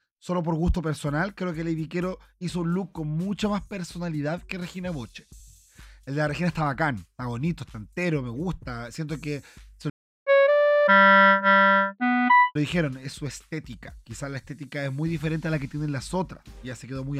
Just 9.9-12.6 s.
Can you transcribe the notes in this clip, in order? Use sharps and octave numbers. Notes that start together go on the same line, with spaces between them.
C#5
D5
G3
G3
B3
B5